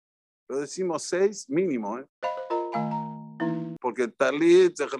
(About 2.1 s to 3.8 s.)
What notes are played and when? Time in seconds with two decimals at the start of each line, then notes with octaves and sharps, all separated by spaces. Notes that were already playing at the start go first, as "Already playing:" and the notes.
2.23 C5 D#5 F5 B5
2.37 C5
2.50 F4 A#4 D#5 A#5
2.72 D#3 A3 F5 G#5 B5
2.91 A#5
3.40 E3 A#3 D#4 E4